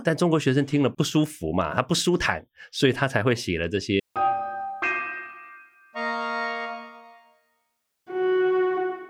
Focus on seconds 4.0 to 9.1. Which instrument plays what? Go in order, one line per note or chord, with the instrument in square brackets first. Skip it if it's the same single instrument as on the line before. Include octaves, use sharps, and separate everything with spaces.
[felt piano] D5 G5 D#6
D6 G6 A#6 C7 D#7 E7
[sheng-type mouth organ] A#3 D#5 F5 A#5 C#6
[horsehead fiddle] F#4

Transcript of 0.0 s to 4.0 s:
但中国学生听了不舒服嘛，他不舒坦，所以他才会写了这些。